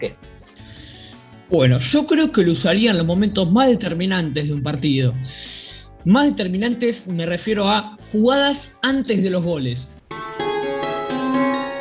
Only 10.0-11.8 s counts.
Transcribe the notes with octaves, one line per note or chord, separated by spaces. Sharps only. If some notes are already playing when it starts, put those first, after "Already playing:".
A3
G#4
C#4
E5
C4
C#4
A#5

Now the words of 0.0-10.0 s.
qué? Bueno, yo creo que lo usaría en los momentos más determinantes de un partido. Más determinantes me refiero a jugadas antes de los goles.